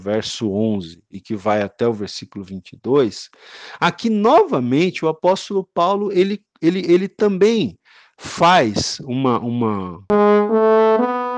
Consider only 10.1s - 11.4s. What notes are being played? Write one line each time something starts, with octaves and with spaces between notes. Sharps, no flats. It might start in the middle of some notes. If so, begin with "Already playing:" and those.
Already playing: G#3
A3
B3